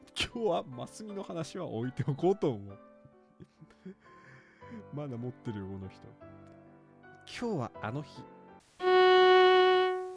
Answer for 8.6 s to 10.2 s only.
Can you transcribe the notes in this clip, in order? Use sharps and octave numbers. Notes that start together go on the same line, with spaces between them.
F#4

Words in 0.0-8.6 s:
今日はマスミの話は置いておこうと思うまだ持ってるよこの人今日はあの日